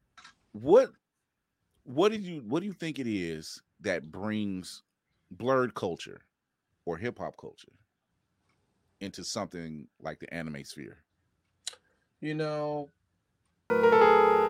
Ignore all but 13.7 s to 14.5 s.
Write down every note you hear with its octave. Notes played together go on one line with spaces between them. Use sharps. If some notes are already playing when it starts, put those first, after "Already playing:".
Already playing: A2 F#3 A#4 B4
A#4
A4
G#4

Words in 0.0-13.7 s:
What what did you what do you think it is that brings blerd culture or hip hop culture into something like the anime sphere? You know,